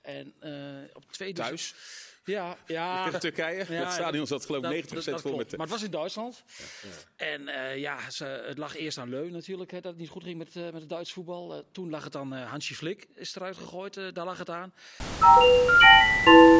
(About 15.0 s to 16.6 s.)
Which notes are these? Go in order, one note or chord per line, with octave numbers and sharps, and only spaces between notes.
G5 A#5 E6
B4 F7
F6
G5 A5 A#6 D7 F#7
B6
E4 B4 A5 C6 A6 F7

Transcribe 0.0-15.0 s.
En eh, op twee Thuis? Ja, ja. Tegen Turkije? Ja, dat stadion zat geloof ik 90% dat- dat vol met... Maar het was in Duitsland. En eh, ja, ze, het lag eerst aan Leu natuurlijk, hè, dat het niet goed ging met, met het Duits voetbal. Toen lag het aan Hansje Flik, is eruit gegooid, daar lag het aan.